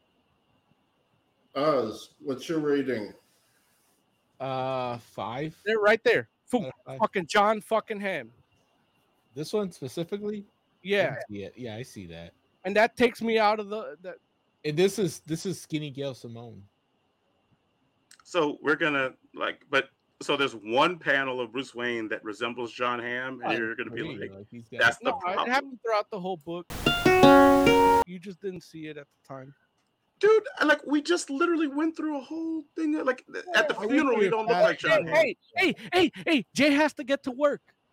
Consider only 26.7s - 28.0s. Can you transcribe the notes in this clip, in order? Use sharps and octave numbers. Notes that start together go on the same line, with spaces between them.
F5
F#4
C#4
A#4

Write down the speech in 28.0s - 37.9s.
You just didn't see it at the time. dude. Like we just literally went through a whole thing. Like at the I funeral, through you don't look like Jon Hamm. Hey, hey, hey, hey! Jay has to get to work.